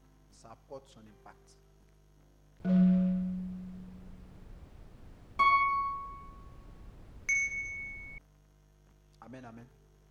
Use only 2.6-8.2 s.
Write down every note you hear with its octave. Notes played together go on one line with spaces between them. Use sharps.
F#3 C#5
C#6
C#7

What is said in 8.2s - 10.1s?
Amen, amen.